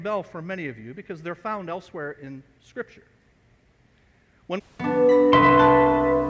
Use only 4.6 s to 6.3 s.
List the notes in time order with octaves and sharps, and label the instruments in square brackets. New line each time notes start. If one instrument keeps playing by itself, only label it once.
[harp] B3 D4
B5 A#6
[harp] C2 [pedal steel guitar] B4 E5 C6
[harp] A5 F#6